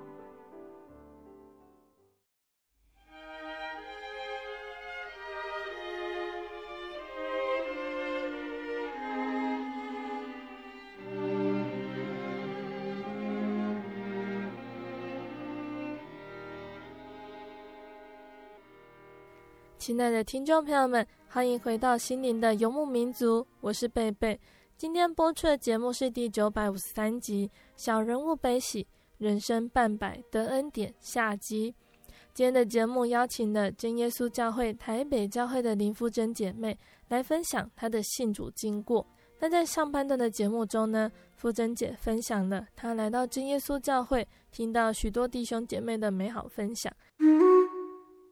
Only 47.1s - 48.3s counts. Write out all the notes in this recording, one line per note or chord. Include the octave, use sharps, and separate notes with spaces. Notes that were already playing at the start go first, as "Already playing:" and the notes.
D#4
F#4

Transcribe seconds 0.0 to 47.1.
亲爱的听众朋友们，欢迎回到心灵的游牧民族，我是贝贝。今天播出的节目是第九百五十三集《小人物悲喜，人生半百得恩典》下集。今天的节目邀请了真耶稣教会台北教会的林富珍姐妹来分享她的信主经过。那在上半段的节目中呢，馥甄姐分享了她来到真耶稣教会，听到许多弟兄姐妹的美好分享。